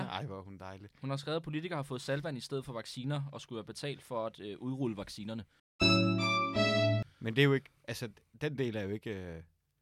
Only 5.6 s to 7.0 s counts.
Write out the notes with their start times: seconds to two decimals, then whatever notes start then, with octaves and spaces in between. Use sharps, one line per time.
5.81 A2 F#3 C#4 E4 E6
6.19 D6
6.56 A2 G#3 D4 E5